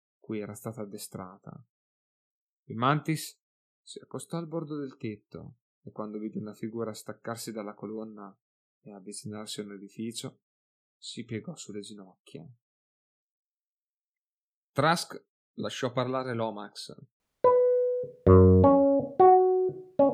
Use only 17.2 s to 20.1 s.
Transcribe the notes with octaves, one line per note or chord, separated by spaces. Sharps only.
B4
F#2
C#4
F#4
C#4